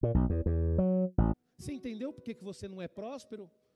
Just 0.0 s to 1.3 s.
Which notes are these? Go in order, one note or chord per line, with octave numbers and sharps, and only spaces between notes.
A#2
B1
E2
E2
F#3
A1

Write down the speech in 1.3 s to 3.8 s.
Você entendeu por que, que você não é próspero?